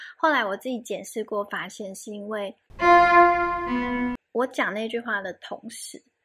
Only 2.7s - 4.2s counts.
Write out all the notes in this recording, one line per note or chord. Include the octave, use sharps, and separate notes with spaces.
F4
B3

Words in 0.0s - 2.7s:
后来我自己检视过，发现是因为